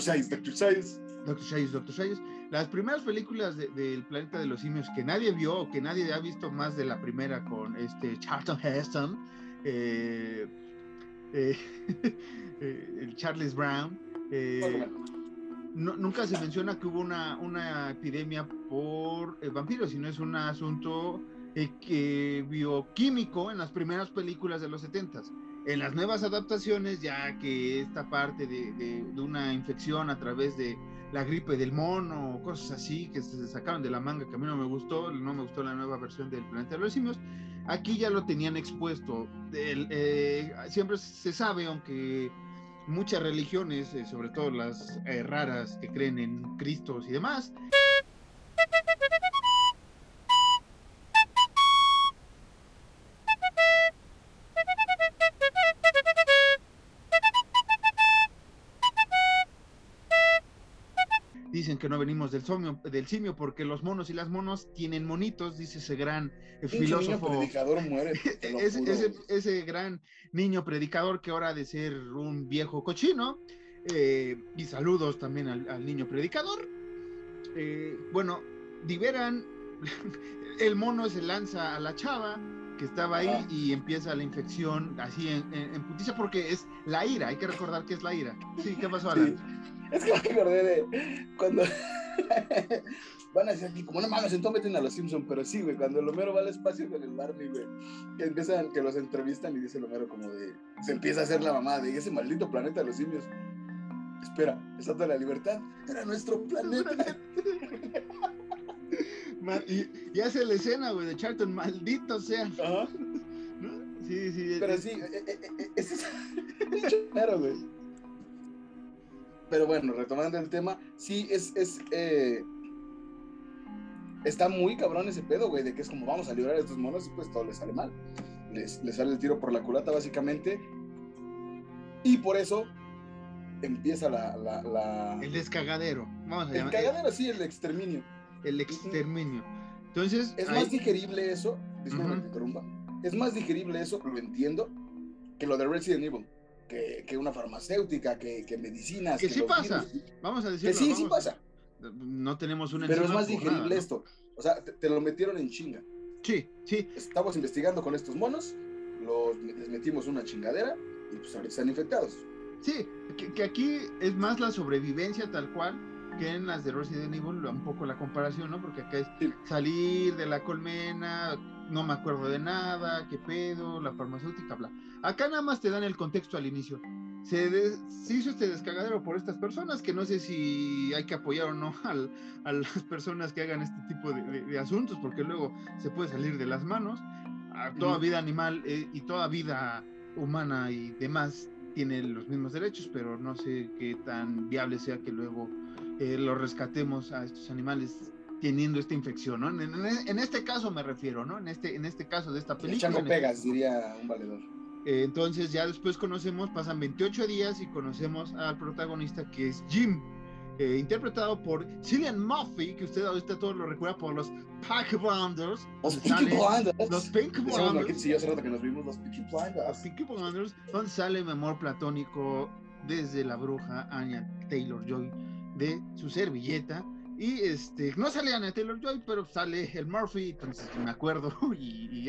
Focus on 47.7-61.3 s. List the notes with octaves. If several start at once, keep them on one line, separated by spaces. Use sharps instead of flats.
C#5
E5
E5
E5
C#5
E5
F#5
C#6
B5
B5
A5
B5
C#6
A5
F#5
E5
E5
F#5
A5
F#5
E5
E5
C#5
F#5
E5
E5
C#5
E5
E5
C#5
E5
A5
B5
B5
A5
A5
A5
B5
A5
F#5
E5
F#5
A5